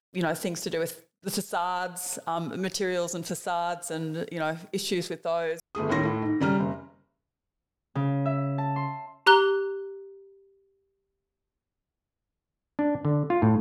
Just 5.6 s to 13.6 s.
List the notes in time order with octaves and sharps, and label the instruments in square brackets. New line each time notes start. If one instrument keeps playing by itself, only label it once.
[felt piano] G1 A3 G#4 D#6
D#2 A2 C#4 C6 A#6
A2 A3
G#2
C#3 G3 A#5 F6
F#1
[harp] C#3
E5
A5
C6
[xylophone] G4 A#5 F#6 G7
[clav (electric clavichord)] D4
D3
F4
A2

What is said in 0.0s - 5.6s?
You know, things to do with the facades, um, materials and facades, and you know issues with those.